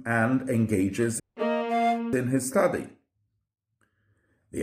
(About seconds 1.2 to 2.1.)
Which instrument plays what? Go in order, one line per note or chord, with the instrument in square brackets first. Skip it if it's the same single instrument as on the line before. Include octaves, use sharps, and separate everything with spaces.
[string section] A#3 [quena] D#5
[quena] F5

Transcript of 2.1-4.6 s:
in his study. The